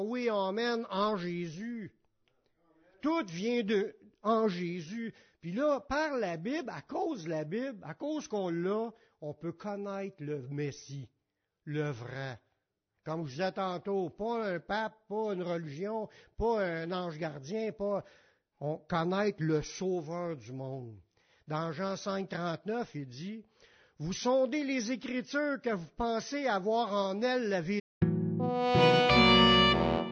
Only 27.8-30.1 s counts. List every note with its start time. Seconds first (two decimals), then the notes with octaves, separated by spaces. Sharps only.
28.02 A2 E3 F#3
28.41 B3
28.75 C3 D#3 E3 F#3 B4
29.10 C2 F#3 A#3 D5
29.71 E2